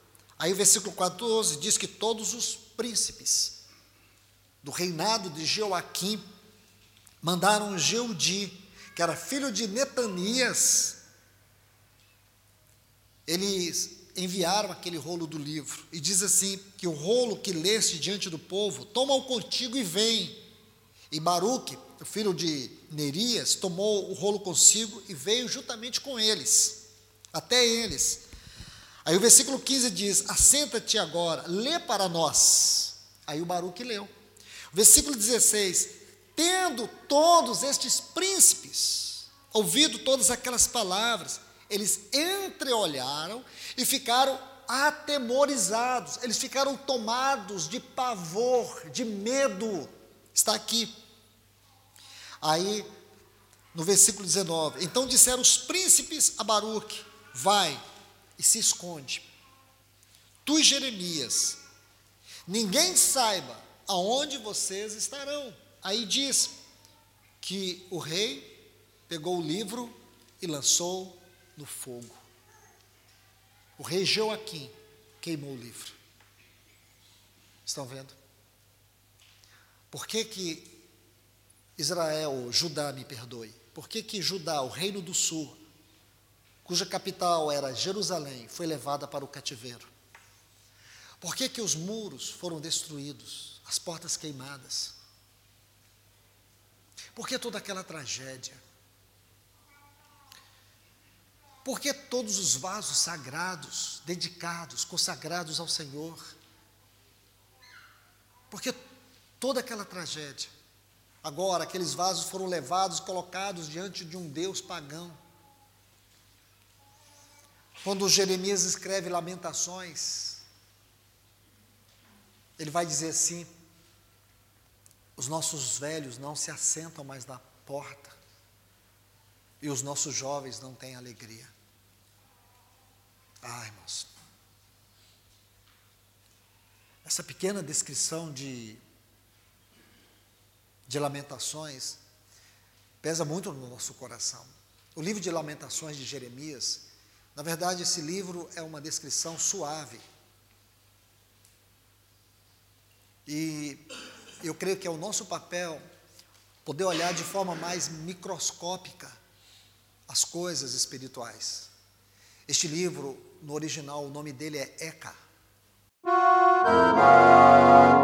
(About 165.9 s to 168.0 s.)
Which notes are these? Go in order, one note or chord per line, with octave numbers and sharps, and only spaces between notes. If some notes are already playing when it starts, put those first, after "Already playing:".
F4 F#4
F2 A2 E4 A#4 G6
F#2 C#3 B3 C#4 F4 F5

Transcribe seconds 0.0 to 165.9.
Aí o versículo 14 diz que todos os príncipes do reinado de Joaquim, mandaram Jeudi, que era filho de Netanias, eles enviaram aquele rolo do livro, e diz assim: que o rolo que leste diante do povo, toma-o contigo e vem. E Baruque, o filho de Nerias, tomou o rolo consigo e veio juntamente com eles, até eles. Aí o versículo 15 diz: Assenta-te agora, lê para nós. Aí o Baruque leu. Versículo 16: Tendo todos estes príncipes ouvido todas aquelas palavras, eles entreolharam e ficaram atemorizados, eles ficaram tomados de pavor, de medo. Está aqui. Aí, no versículo 19: Então disseram os príncipes a Baruque: Vai e se esconde. Tu e Jeremias, ninguém saiba aonde vocês estarão. Aí diz que o rei pegou o livro e lançou no fogo. O rei Joaquim queimou o livro. Estão vendo? Por que que Israel, Judá, me perdoe? Por que que Judá, o reino do sul, cuja capital era Jerusalém, foi levada para o cativeiro? Por que que os muros foram destruídos, as portas queimadas? Por que toda aquela tragédia? Por que todos os vasos sagrados, dedicados, consagrados ao Senhor? Porque toda aquela tragédia. Agora, aqueles vasos foram levados, colocados diante de um Deus pagão. Quando Jeremias escreve Lamentações, ele vai dizer assim: os nossos velhos não se assentam mais na porta, e os nossos jovens não têm alegria. Ah, irmãos. Essa pequena descrição de, de Lamentações pesa muito no nosso coração. O livro de Lamentações de Jeremias, na verdade, esse livro é uma descrição suave. E eu creio que é o nosso papel poder olhar de forma mais microscópica as coisas espirituais. Este livro, no original, o nome dele é Eka.